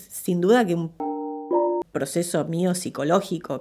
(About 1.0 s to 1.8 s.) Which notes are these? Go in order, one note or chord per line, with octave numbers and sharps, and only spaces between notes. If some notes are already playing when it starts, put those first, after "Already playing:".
Already playing: D4 A#4 G5 A#5
F4 D5 A#5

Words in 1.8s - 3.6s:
proceso mío psicológico,